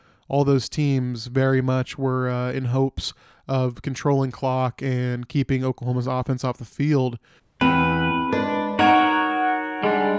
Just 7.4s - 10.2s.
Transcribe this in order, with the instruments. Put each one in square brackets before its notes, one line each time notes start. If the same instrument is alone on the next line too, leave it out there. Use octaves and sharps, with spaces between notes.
[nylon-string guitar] E2 [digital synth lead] C4 [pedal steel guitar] B4
[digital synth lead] G#3 [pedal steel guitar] D4 [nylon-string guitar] B4
[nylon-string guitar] D#4 [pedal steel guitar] F#4 A#4 C#5 [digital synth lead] F#5
[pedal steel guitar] G3 D4 [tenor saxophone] G#3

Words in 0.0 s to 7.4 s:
all those teams very much were uh, in hopes of controlling clock and keeping Oklahoma's offense off the field.